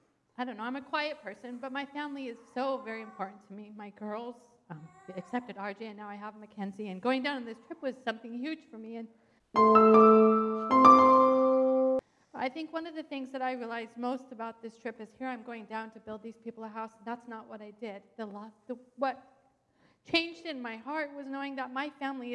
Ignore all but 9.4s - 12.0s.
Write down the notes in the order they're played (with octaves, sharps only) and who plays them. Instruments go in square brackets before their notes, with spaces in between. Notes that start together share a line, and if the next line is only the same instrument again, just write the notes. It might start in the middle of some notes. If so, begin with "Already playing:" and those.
[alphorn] A3 [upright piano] C6
[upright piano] E6
D6
[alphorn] C4 [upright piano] C6
[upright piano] D6
C6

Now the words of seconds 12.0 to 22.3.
I think one of the things that I realized most about this trip is here I'm going down to build these people a house. That's not what I did. The, love, the what changed in my heart was knowing that my family